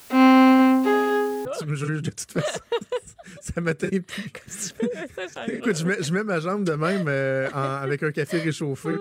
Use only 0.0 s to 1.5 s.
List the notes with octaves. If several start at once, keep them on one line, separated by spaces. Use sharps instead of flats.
C4
G#4